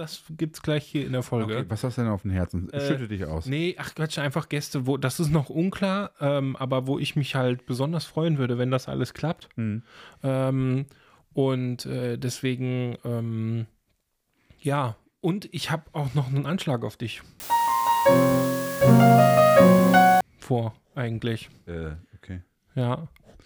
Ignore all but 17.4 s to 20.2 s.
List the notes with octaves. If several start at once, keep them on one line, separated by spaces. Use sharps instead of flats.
A#5
C6
A#5
C3 F3 C4 C#5
C3 F#3 A#3 C#5
F5
D#5
D#5
A#2 F#3 C4 C#5
F#5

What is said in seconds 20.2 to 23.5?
vor, eigentlich. Äh, okay. Ja.